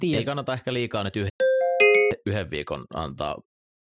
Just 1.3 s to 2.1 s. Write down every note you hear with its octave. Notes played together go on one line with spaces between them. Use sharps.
C5
F5
G#4 C7 D#7
C#7